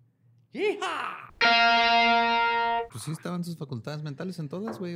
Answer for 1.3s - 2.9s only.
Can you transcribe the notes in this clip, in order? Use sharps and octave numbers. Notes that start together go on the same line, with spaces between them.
A#4 F5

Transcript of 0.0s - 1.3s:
¡Hija!